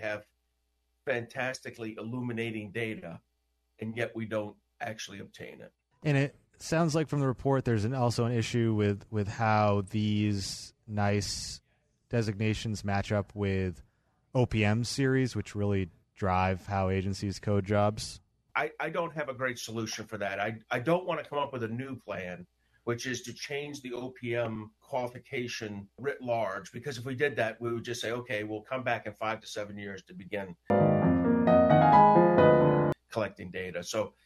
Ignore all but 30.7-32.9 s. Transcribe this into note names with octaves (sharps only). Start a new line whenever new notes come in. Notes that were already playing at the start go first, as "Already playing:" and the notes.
Already playing: G#2 F#3 A#3 A#4 B4 D5 F5
D#3
F2
A#3
F2 D#5 F#5
D#3 D#5 F#5
F5 G#5
G#3 G#5 B5
F3
D2 B4 D#5
D3